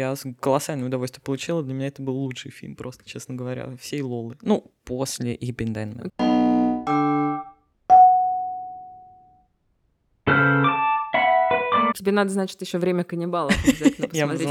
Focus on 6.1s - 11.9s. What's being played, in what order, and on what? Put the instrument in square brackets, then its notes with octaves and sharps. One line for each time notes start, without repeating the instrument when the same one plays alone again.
[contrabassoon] B1 [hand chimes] D#5 F#5 B5
[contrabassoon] D3 [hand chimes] G5 D6 E6
[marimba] F#5
[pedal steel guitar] C#3 A4 B4 C5 F6
A5 D6
E5 F#5 B5
B4
A3 A#3 D5 B5 D6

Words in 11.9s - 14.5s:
Тебе надо, значит, еще время каннибалов обязательно посмотреть.